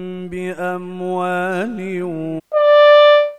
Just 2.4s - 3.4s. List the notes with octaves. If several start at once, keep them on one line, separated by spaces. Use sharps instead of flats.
D5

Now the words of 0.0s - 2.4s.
بأموال